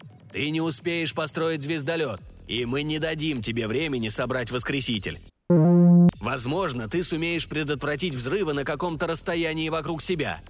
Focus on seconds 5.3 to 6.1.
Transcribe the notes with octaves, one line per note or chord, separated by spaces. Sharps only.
F3
D#3
F3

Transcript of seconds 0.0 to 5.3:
Ты не успеешь построить звездолет, И мы не дадим тебе времени собрать воскреситель.